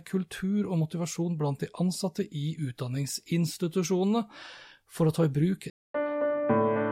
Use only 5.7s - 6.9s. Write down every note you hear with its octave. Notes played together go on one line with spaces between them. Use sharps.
D4
D4
A2
D4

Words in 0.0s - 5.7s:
kultur og motivasjon blant de ansatte i utdanningsinstitusjonene for å ta i bruk